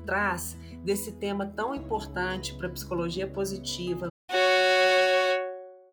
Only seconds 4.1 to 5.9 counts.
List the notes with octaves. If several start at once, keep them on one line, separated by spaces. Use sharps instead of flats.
F#4 C#5